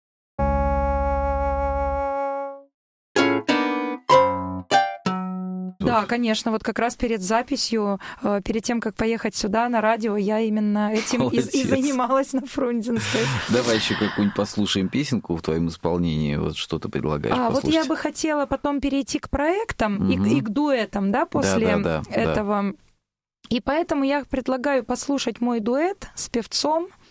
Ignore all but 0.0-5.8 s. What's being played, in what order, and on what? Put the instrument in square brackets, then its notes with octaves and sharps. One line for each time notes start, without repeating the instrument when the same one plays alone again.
[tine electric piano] G#1 C#2 [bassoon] C#4
[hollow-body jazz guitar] A2 C#4 F4 G#4
A#3 B3 D4 D#4
F#2 C5 B5 C6
D5 F5 G5
F#3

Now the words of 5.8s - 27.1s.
Да, вот? конечно. Вот как раз перед записью, э, перед тем, как поехать сюда на радио, я именно этим и, и занималась на Фрунзенской. Давай еще какую-нибудь послушаем песенку в твоем исполнении. Вот что ты предлагаешь А вот послушать. я бы хотела потом перейти к проектам и, к- Мгм. и к дуэтам, да, после да, да. этого. И поэтому я предлагаю послушать мой дуэт с певцом,